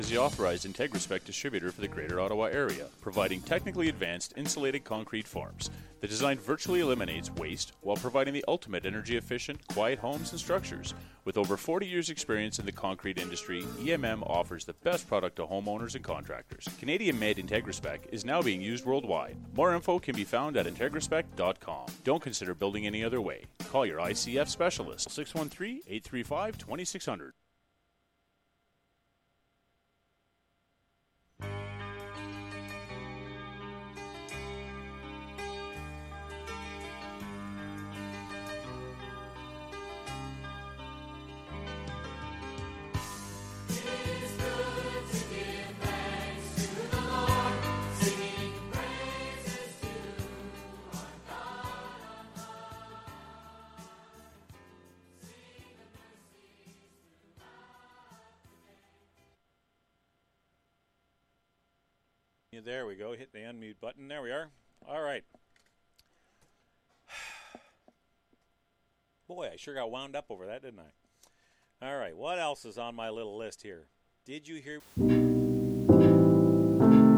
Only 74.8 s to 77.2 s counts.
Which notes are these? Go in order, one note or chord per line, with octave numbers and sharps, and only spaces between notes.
C2 B2 G3 D#4
A2 E3 G3 C4 D#4
C3 D#3 A3